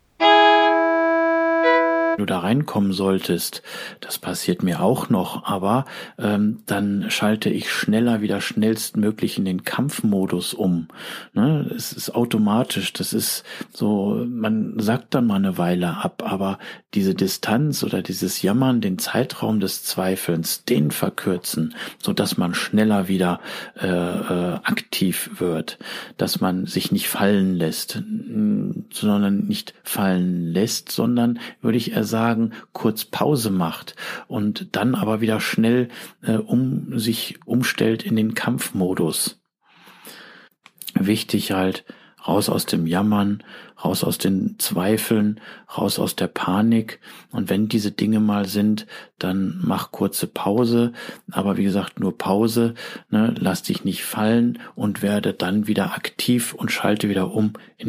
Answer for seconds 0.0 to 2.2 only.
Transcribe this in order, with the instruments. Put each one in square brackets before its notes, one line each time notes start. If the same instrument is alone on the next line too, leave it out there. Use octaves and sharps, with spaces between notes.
[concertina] E4 [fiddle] G#4
[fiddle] B4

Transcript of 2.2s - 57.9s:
du da reinkommen solltest, das passiert mir auch noch, aber ähm, dann schalte ich schneller wieder schnellstmöglich in den Kampfmodus um. Ne? Es ist automatisch, das ist so, man sagt dann mal eine Weile ab, aber diese Distanz oder dieses Jammern, den Zeitraum des Zweifelns, den verkürzen, so dass man schneller wieder äh, äh, aktiv wird, dass man sich nicht fallen lässt sondern nicht fallen lässt, sondern würde ich eher sagen, kurz Pause macht und dann aber wieder schnell äh, um sich umstellt in den Kampfmodus. Wichtig halt, raus aus dem Jammern, raus aus den Zweifeln, raus aus der Panik. Und wenn diese Dinge mal sind, dann mach kurze Pause. Aber wie gesagt, nur Pause. Ne? Lass dich nicht fallen und werde dann wieder aktiv und schalte wieder um in